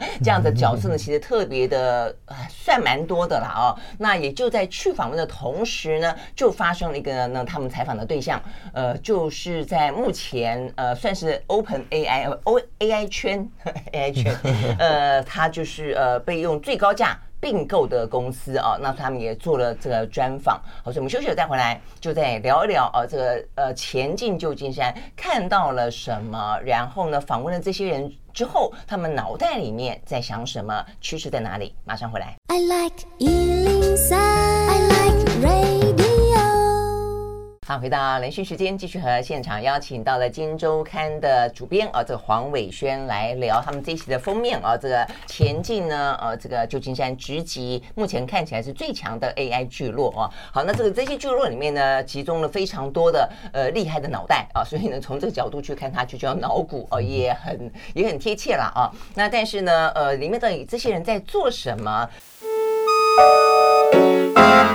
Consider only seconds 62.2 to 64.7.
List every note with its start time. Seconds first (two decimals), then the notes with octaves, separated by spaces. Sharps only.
62.45 A4
62.87 D#6
63.18 D5 D#5 F#5
63.92 F#3 C#4
64.36 F2 G#3 A3 C4 F5 E6